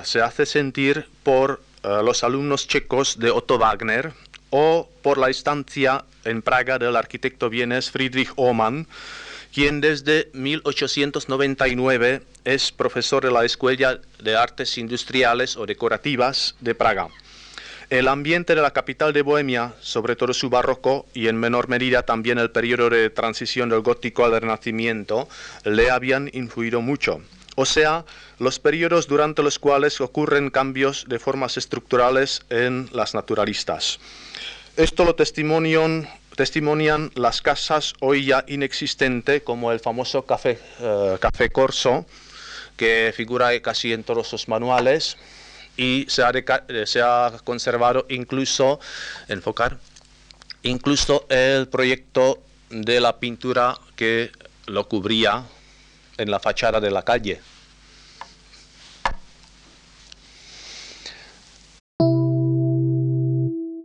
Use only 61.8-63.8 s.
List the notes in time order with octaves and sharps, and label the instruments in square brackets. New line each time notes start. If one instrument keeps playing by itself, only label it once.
[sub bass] C3 [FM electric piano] E4